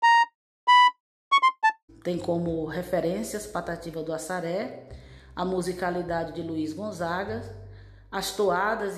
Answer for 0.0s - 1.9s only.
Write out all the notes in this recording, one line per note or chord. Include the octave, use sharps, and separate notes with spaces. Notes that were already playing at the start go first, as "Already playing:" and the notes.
A#5
B5
C#6
C6
A5